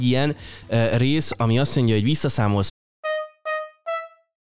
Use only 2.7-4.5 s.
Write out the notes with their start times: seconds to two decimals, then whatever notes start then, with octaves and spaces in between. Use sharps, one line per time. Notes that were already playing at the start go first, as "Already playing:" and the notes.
3.04 D#5
3.46 D#5
3.87 E5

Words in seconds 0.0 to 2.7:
ilyen rész, ami azt mondja, hogy visszaszámolsz